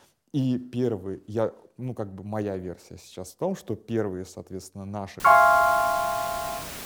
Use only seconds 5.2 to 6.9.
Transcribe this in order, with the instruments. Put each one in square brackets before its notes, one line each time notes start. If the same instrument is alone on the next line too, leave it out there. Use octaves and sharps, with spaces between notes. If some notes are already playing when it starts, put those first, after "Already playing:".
[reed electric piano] E5 F5 G#5 C6 C#6 F6